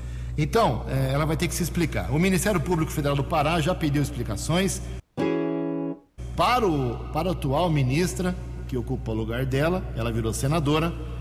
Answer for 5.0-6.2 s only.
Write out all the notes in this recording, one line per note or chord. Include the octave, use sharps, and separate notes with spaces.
E3 B3 C#4 E4 F#4 G#4